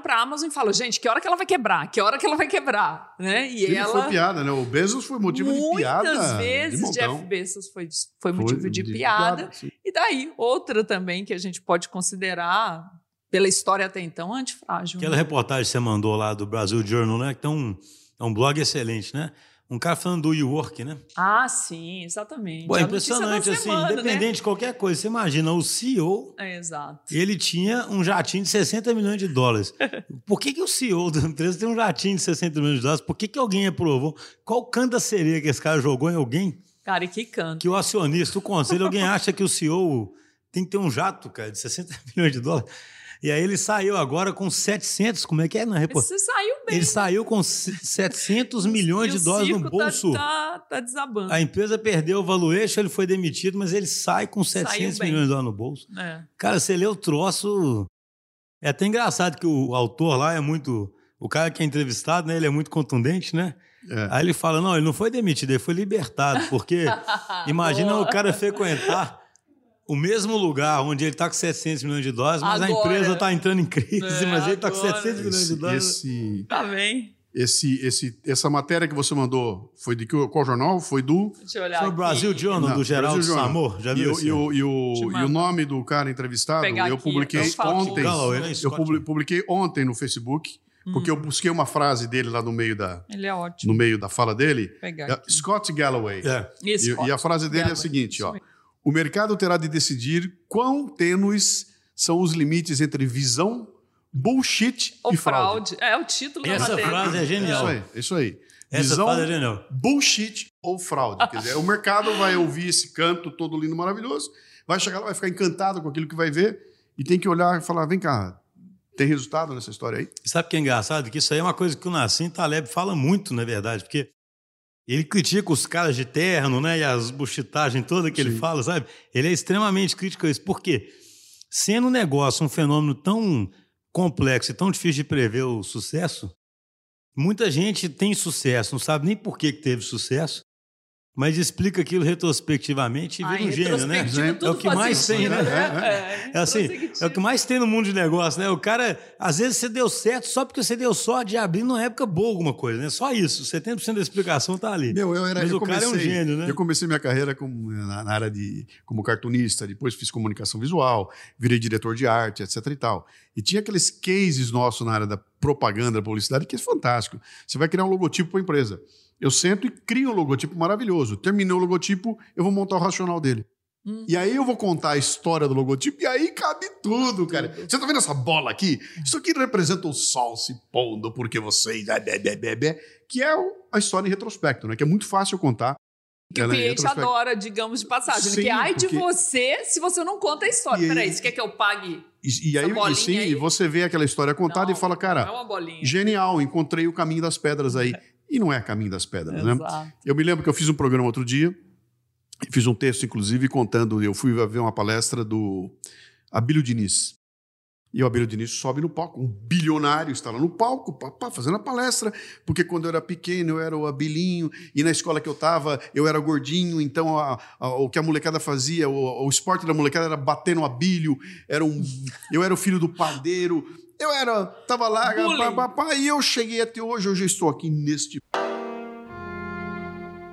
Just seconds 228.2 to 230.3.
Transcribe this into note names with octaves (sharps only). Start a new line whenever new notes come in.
G3 A#3 E4 B4 D5
F1 F2 G#3 F4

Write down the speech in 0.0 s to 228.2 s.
para a Amazon e falam, gente, que hora que ela vai quebrar? Que hora que ela vai quebrar? Né? E Sim, ela... foi piada, né? O Bezos foi motivo de piada. Muitas vezes Jeff Bezos foi, foi motivo foi de, de, piada. piada e daí, outra também que a gente pode considerar, pela história até então, antifrágil. Aquela né? reportagem que você mandou lá do Brasil Journal, né? Que é um, é um blog excelente, né? Um cara falando do WeWork, né? Ah, sim, exatamente. Pô, é impressionante, assim, semana, independente né? de qualquer coisa. Você imagina, o CEO. É, exato. Ele tinha um jatinho de 60 milhões de dólares. Por que, que o CEO da empresa tem um jatinho de 60 milhões de dólares? Por que, que alguém aprovou? Qual canto da sereia que esse cara jogou em alguém? Cara, e que canto? Que o acionista, o conselho, alguém acha que o CEO tem que ter um jato, cara, de 60 milhões de dólares. E aí ele saiu agora com 700, como é que é na reportagem? Você saiu bem. Ele saiu com 700 milhões de dólares no tá- bolso. Tá, tá, tá, desabando. A empresa perdeu o valuation, ele foi demitido, mas ele sai com 700 milhões de dólares no bolso. É. Cara, você lê o troço... É até engraçado que o autor lá é muito. O cara que é entrevistado, né? Ele é muito contundente, né? É. Aí ele fala: não, ele não foi demitido, ele foi libertado. Porque imagina o cara frequentar o mesmo lugar onde ele está com 700 milhões de dólares, mas agora, a empresa está entrando em crise, é, mas ele está com 700 milhões de dólares. Esse, tá bem. Esse, esse, essa matéria que você mandou foi de qual jornal? Foi do. Deixa eu olhar. Foi o Brasil Journal, Não, do Geraldo Samor. Já viu e, e, o, e, o, e o nome do cara entrevistado, eu publiquei ontem. eu publiquei ontem no Facebook. Porque hum. eu busquei uma frase dele lá no meio da. Ele é ótimo. No meio da fala dele. É, Scott Galloway. É. E, e, a frase dele Galloway. é a seguinte: ó. O mercado terá de decidir quão tênues são os limites entre visão bullshit Ou e fraude. fraude. É o título Essa da matéria. frase é genial. Isso aí, isso aí. Essa Visão, frase é genial. bullshit ou fraude. Quer dizer, o mercado vai ouvir esse canto todo lindo, maravilhoso, vai chegar lá, vai ficar encantado com aquilo que vai ver e tem que olhar e falar, vem cá, tem resultado nessa história aí? Sabe o que é engraçado? Que isso aí é uma coisa que o Nassim Taleb fala muito, na verdade, porque ele critica os caras de terno, né, e as buchitagens todas que Sim. ele fala, sabe? Ele é extremamente crítico a isso. Por quê? Sendo um negócio um fenômeno tão complexo e tão difícil de prever o sucesso, muita gente tem sucesso, não sabe nem por que teve sucesso, mas explica aquilo retrospectivamente e vira um gênio, né? É o que mais tem, né? É, é, assim, é o que mais tem no mundo de negócio, né? O cara, às vezes você deu certo só porque você deu sorte de abrir numa época boa alguma coisa, né? Só isso. 70% da explicação tá ali. Meu, eu era, Mas eu o comecei, cara é um gênio, né? Eu comecei minha carreira como, na, na, área de como cartunista, depois fiz comunicação visual, virei diretor de arte, etc e tal. E tinha aqueles cases nossos na área da propaganda, da publicidade, que é fantástico. Você vai criar um logotipo para a empresa. Eu sento e crio um logotipo maravilhoso. Terminei o logotipo, eu vou montar o racional dele. Hum. E aí eu vou contar a história do logotipo e aí cabe tudo, cara. Você tá vendo essa bola aqui? Isso aqui representa o sol se pondo porque vocês... Que é a história em retrospecto, né? Que é muito fácil contar. Que o cliente adora, digamos, de passagem. Sim, que ai porque... de você se você não conta a história. Aí... Peraí, você quer que eu pague e, e aí, e sim, aí? você vê aquela história contada não, e fala, cara, é genial, encontrei o caminho das pedras aí. E não é caminho das pedras, né? Exato. né? Eu me lembro que eu fiz um programa outro dia, fiz um texto, inclusive, contando. Eu fui ver uma palestra do Abílio Diniz. E o Abílio Diniz sobe no palco, um bilionário está lá no palco, fazendo a palestra, porque quando eu era pequeno eu era o Abilinho, e na escola que eu estava eu era gordinho, então a, a, o que a molecada fazia, o, o, esporte da molecada era bater no Abílio, era um, eu era o filho do padeiro, eu era, tava lá, pá, e eu cheguei até hoje, hoje eu estou aqui neste